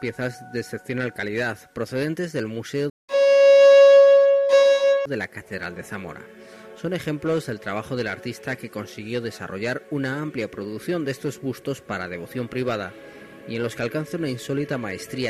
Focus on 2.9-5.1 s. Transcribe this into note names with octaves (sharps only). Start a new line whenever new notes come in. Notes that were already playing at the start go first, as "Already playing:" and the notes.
C#5
C#5